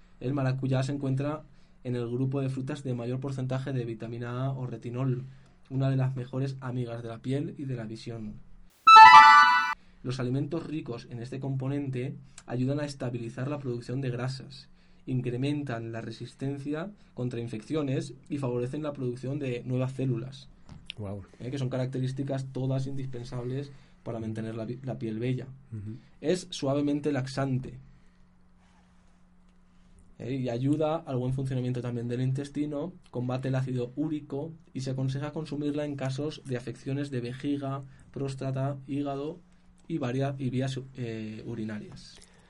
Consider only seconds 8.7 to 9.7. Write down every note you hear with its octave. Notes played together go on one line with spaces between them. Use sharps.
E6
A5
B5
D6
F#6